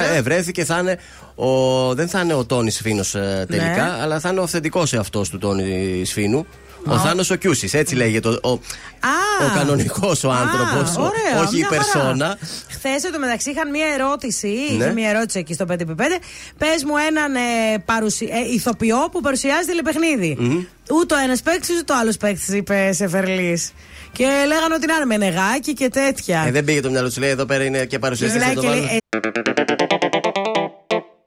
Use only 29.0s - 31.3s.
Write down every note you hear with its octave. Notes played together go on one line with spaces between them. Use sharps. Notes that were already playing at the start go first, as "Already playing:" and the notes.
A2
A2
A#2
A2 C3
A#2 D3
A#2 D3
D3 F3
E3 G3
D3 F3
E3 G3
F3 A3
G3
A3
E3 G3
F3 A3